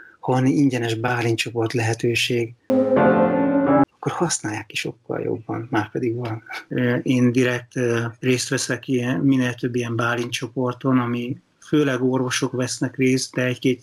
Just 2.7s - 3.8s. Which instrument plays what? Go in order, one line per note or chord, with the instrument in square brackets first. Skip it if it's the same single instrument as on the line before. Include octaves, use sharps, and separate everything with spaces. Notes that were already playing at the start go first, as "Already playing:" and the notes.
Already playing: [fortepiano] A2 G#3 [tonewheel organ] C4
[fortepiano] D3 F3 A3 D4 F4
[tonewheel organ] C4
C#4
C#4
[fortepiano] C#3 E3 [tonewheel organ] D4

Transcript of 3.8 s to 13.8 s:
akkor használják is sokkal jobban, már pedig van. Én direkt részt veszek ilyen, minél több ilyen bálint csoporton, ami főleg orvosok vesznek részt, de egy-két,